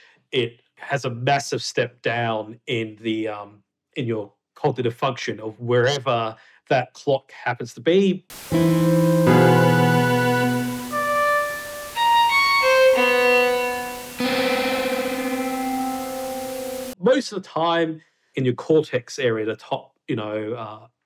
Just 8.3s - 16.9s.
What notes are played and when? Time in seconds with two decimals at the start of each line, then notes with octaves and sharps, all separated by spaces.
8.52 E3 D#4 E4 C5
9.27 B2 B3 G#4 F5
10.93 D5
11.96 A#5
12.31 C#6
12.62 C5
12.95 B3
14.20 B3 C4